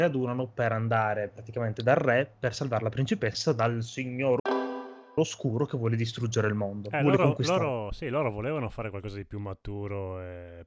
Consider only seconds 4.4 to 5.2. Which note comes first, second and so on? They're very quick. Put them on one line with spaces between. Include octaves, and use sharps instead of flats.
G4 C4 B4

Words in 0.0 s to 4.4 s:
radunano per andare praticamente dal re per salvare la principessa dal signor